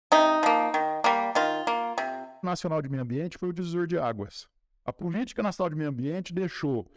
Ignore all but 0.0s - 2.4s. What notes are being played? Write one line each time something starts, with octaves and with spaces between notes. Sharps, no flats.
C3 D#4
F3 A#3
D#3
G3 A#3
D#3 F4
A#3
C3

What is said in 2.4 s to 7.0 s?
Nacional de Meio Ambiente foi o divisor de águas. A Política Nacional de Meio Ambiente deixou.